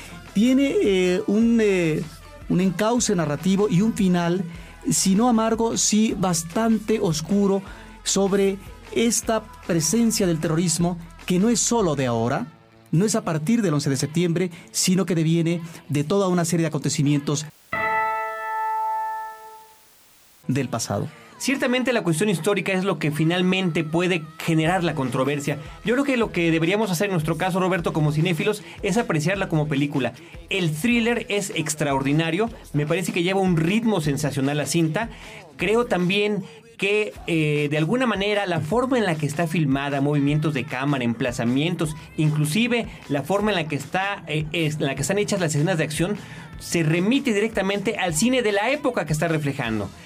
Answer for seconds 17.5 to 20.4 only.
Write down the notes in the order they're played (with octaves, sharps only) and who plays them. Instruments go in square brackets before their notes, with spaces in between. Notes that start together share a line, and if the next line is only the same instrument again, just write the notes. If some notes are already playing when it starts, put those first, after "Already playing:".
[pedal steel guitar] A4 E5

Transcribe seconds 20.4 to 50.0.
del pasado. Ciertamente la cuestión histórica es lo que finalmente puede generar la controversia. Yo creo que lo que deberíamos hacer en nuestro caso, Roberto, como cinéfilos, es apreciarla como película. El thriller es extraordinario, me parece que lleva un ritmo sensacional la cinta. Creo también que eh, de alguna manera la forma en la que está filmada, movimientos de cámara, emplazamientos, inclusive la forma en la que está eh, en la que están hechas las escenas de acción, se remite directamente al cine de la época que está reflejando